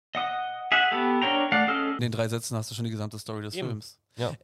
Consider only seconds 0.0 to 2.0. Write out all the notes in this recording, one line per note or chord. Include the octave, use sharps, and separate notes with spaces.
D#5 F#5 D#6
G#4 E5 F#5
B3 G4 A4
D4 A#4 C#5 G5 A#5
A3 D5 F5 F#5
C#4 G#4 A4 D#5 F6